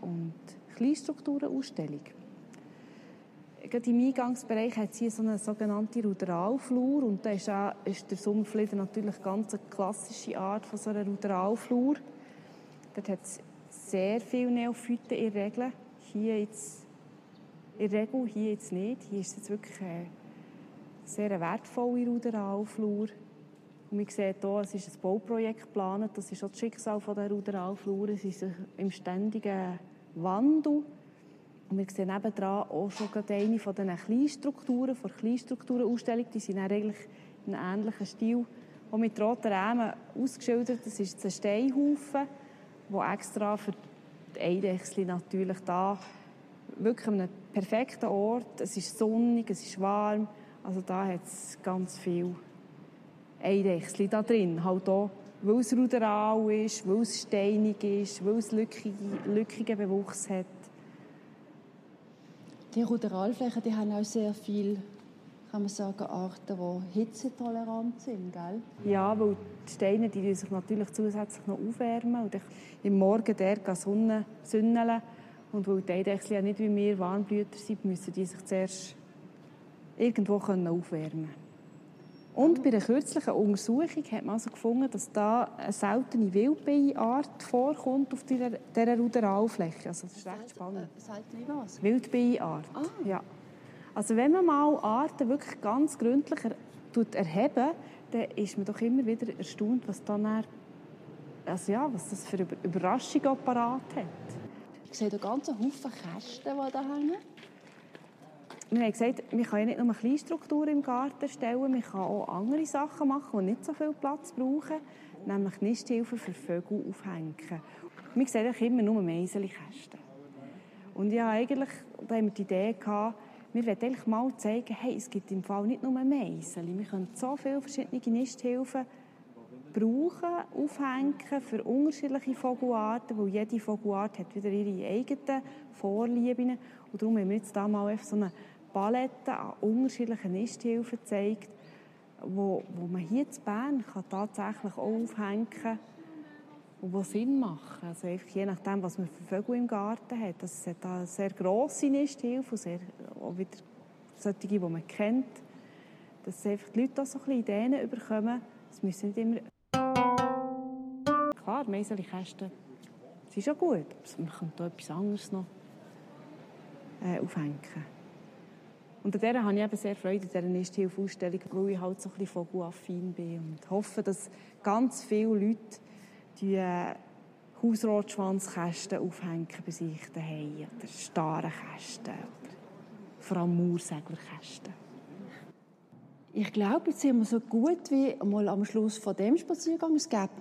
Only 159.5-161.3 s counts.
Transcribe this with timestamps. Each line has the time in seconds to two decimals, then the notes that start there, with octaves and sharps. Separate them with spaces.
159.74 C4
159.96 B3
160.18 C4
161.06 D4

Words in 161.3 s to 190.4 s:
klar, Meiselkästen sind schon gut, aber man könnte auch etwas anderes noch äh, aufhängen. Und an der habe ich eben sehr Freude, an dieser Nisthilfe-Ausstellung, weil ich halt so ein bisschen vogelaffin bin und hoffe, dass ganz viele Leute die äh, Hausrotschwanzkästen aufhängen bei sich daheim oder Starenkästen oder vor allem Mauerseglerkästen. Ich glaube, jetzt sind wir so gut wie mal am Schluss von dem Spaziergang. Es gibt